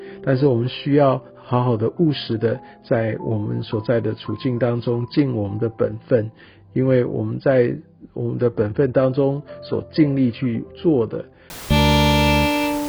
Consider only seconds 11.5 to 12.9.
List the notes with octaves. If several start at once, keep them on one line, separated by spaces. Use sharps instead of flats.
D2 D4 A#4